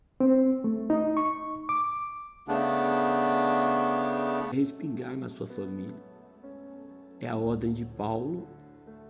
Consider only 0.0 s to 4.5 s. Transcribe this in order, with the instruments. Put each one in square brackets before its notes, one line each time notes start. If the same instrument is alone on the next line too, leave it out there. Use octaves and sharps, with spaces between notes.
[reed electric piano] C4
A3
D#4
C#6
D6
[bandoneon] C#3 A3 B3 D4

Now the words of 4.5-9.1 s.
respingar na sua família. É a ordem de Paulo